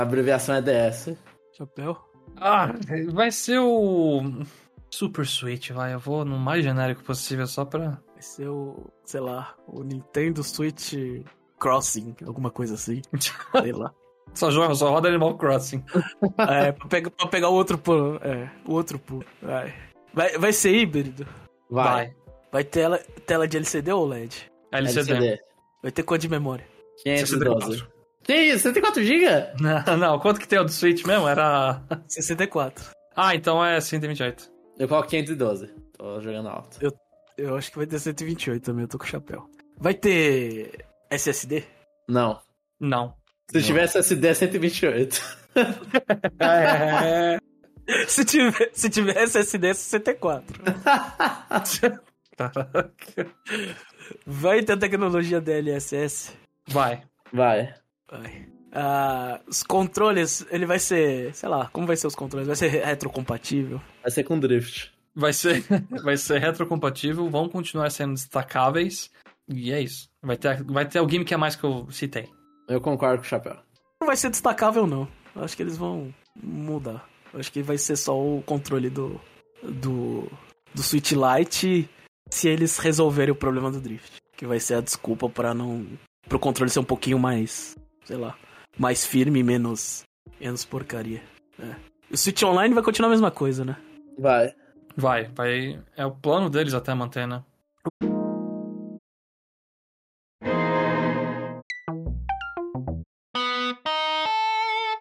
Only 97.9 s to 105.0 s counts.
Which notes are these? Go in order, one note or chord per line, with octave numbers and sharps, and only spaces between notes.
F3 G#3 A#3 D#4 F4 A#4
B2 E3 A#3 D#4 G#4 C5
B6
E3
B1
G5
F6
F4
C3
E2
B3
D#4
A4